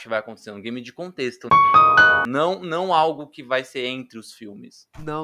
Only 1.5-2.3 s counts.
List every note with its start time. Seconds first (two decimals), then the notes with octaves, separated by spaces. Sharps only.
1.51 C#6
1.74 D#6
1.97 F#6